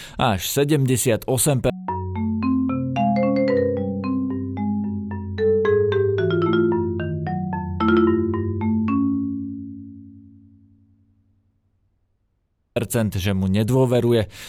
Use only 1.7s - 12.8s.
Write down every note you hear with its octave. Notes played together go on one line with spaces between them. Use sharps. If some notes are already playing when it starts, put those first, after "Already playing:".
Already playing: F#3
F#2
A3
C4
C3
G#3 F5
C5
C#4
C5
G2 B4
A#4
G3
C4
G2
G#3
F#2
F#2
G3 A4
G#2 G#4
G#2 G4
E3 F#4
F4
A3 E4
F4
F#2
D#3
F#3
F2
A3 E4
F4
E4
G2
G2
A3
C#4